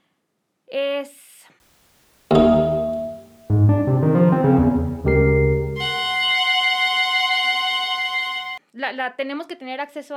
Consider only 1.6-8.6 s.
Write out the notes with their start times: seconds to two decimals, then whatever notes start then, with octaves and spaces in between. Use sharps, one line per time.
2.31 D#2 D#4 E5
3.50 G#2
3.69 D4
3.87 C3
4.03 D#3
4.15 F3
4.32 C4
4.44 C#3
4.58 E2
5.04 D2 C#3 G#3 G4 A#4 C7
5.76 F#5 C6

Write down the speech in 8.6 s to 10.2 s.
la, la, tenemos que tener acceso